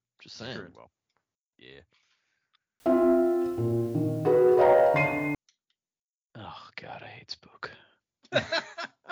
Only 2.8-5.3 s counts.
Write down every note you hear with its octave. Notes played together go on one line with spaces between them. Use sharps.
C4 F4 E5
A#2
D#3
F#4 G#4 B4
B4 C#5 D#5 F5 G5 A#5
D3 D4 C7 D#7